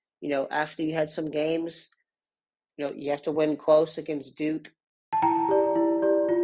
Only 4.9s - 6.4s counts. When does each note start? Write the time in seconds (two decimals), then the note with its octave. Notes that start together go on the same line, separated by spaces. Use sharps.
5.13 A5
5.22 E4 G5 A#5
5.49 G4 D5
5.75 E4
6.02 G4 D5
6.29 F4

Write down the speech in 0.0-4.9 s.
you know, after you had some games, you know, you have to win close against Duke,